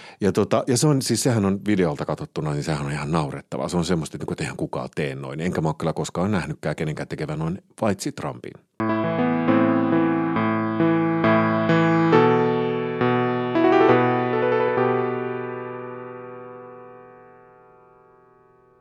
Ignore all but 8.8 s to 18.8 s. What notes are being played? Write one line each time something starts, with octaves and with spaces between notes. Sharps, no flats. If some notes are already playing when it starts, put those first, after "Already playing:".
Already playing: A2
E4
E3
B3
A2 C4
E3
A2
E3
A2 E4
E3
B2 A4
B2
E4
F#4
G4
A4
B2 B4
A4
B4
A4
B4
A4
B2 G4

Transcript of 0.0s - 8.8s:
Ja, tota, ja se on, siis sehän on videolta katsottuna, niin sehän on ihan naurettavaa. Se on semmoista, että eihän kukaan tee noin. Enkä mä ole kyllä koskaan nähnytkään kenenkään tekevän noin, paitsi Trumpin.